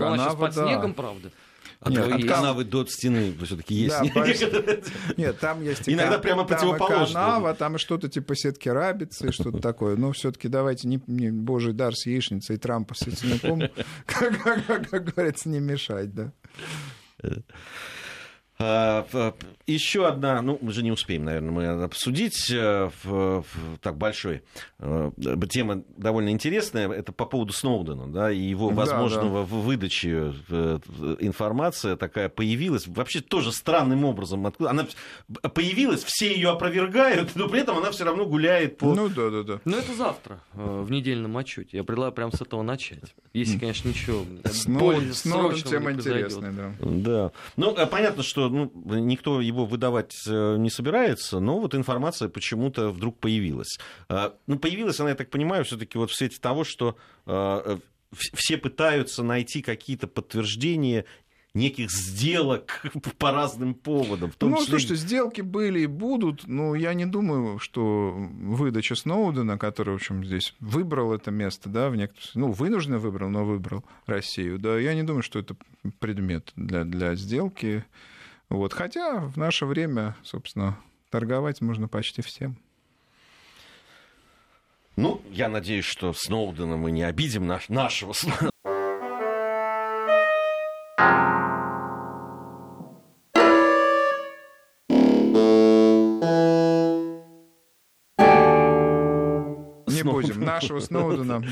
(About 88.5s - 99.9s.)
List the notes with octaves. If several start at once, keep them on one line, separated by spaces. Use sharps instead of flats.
G2
B3
A3
D#5
F#2 C3 F3 G#3
E4 A#4 B4 C#5 D5
D1
A2
E3
D#2 D3 D4 F#4 G4 G#5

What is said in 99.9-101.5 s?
Не будем. Нашего Сноудена,